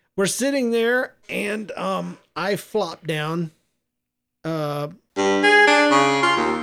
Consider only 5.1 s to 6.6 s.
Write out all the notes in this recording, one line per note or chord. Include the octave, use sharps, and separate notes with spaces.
G2
G#4
D4
C#3
F4
D#2